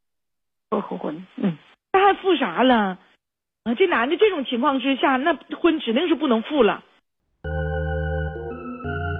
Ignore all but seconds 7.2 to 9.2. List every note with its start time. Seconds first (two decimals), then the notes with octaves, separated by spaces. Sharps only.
7.44 D#2 D#3 A4 C5 G5 F#6
8.35 F4 A#4
8.50 B3 E6
8.84 F2 D3 G#4 F5 F6 F#6